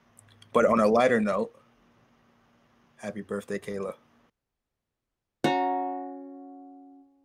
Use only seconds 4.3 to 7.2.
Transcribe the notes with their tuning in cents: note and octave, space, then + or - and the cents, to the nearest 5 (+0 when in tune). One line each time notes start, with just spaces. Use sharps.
C#4 +0 F#4 -20 A#5 +0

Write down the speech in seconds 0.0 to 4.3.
But on a lighter note, happy birthday, Kayla.